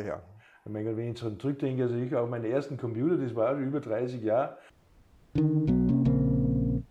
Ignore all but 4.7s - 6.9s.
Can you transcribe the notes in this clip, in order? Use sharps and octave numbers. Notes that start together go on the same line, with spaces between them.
D3 D#3
B1 F#3 B3
C3 A#3 C#4
A#1 C#3 A#3 C4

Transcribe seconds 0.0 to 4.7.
her. Ich meine, wenn ich so zurückdenke, also ich auch meinen ersten Computer, das war über 30 Jahre.